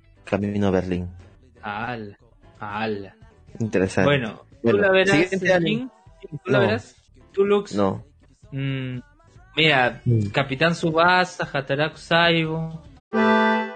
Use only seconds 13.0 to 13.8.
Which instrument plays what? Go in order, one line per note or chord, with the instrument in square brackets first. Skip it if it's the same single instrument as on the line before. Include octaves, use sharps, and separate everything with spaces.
[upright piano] A3 [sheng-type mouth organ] G4 B4 E5 A5